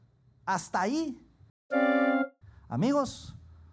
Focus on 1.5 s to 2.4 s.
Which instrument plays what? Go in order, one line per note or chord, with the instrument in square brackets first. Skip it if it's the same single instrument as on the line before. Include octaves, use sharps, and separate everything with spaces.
[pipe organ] C4 C#4 F5 [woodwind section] G4 D5